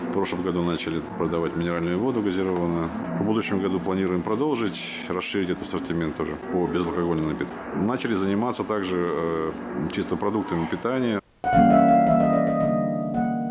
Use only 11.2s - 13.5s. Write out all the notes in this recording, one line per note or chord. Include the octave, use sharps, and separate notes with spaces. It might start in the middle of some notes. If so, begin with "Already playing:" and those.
F#5
C#3 E3 G3 A#3 F5
E5
F5
C#3 E3 G3 A#3 E5
D#5
D5
D#5
D3 G3 A#3 D#5
D3 G3 A#3 F#5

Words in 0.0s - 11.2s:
В прошлом году начали продавать минеральную воду газированную. В будущем году планируем продолжить, расширить этот ассортимент тоже по безалкогольным напиткам. Начали заниматься также э, чисто продуктами питания.